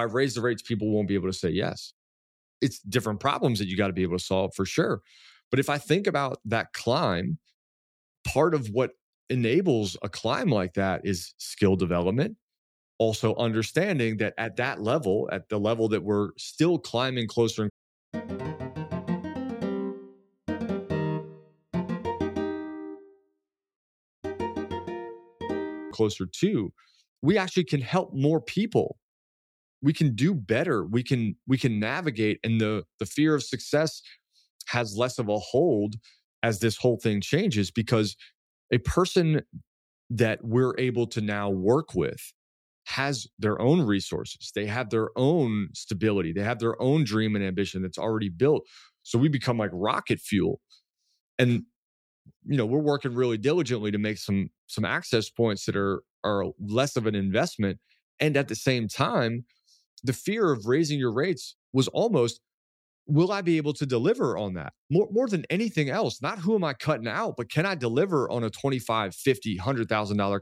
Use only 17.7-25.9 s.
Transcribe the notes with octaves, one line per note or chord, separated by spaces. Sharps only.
A#3 D#4
G3 C4
C3
D#3
C3
D#3
C3 F3
F3 A#3
D#4
C4
A#3
G3 C4
A#3 D#4
A#3
G3 C4
D#3 G3
C3 F3
F3 A#3
F4 A#4
D#4 G4
D#4 G4
D#4 G4
F4 A#4
D#4 G4
F4 A#4
F4 A#4
A#4
D#4 G4